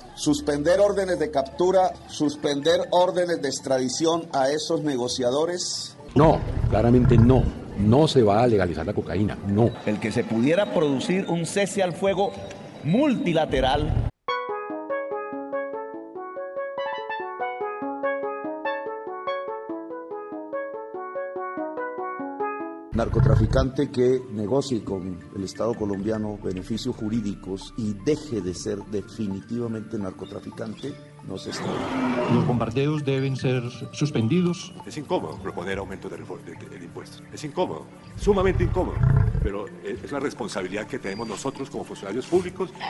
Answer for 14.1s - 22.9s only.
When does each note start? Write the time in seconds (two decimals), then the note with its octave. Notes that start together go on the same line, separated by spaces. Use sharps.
14.28 B4 C#6
14.49 G#4
14.70 D#4
14.90 C#5
15.11 G#4
15.32 C#4
15.53 C#5
15.73 A4
15.94 E4
16.15 F#4
16.36 C#5
16.56 C#5
16.78 C#5 B5
16.86 A5
16.93 B5
16.98 A4
17.10 A5
17.20 F#4
17.40 B4 F#5
17.61 G#4
17.82 C#4
18.03 C#5
18.23 G#4
18.44 D#4
18.65 C#5 A5
18.86 A4
19.07 F#4
19.27 C#5 C#6
19.48 A4
19.69 E4
19.90 B4
20.11 G#4
20.32 D#4
20.53 C#5
20.74 A4
20.94 F#4
21.15 C#5
21.36 F#4
21.57 D#4
21.77 B4
21.98 F#4
22.19 C#4
22.40 G#4
22.60 E4